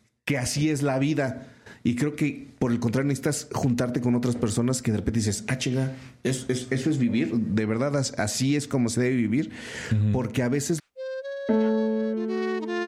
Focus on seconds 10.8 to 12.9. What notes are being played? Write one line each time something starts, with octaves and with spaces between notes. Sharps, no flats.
C5
C#5
A3
F4
F#4
D#4
F4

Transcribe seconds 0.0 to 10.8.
que así es la vida y creo que por el contrario necesitas juntarte con otras personas que de repente dices, ah, chinga, eso, es vivir, de verdad así es como se debe vivir, porque a veces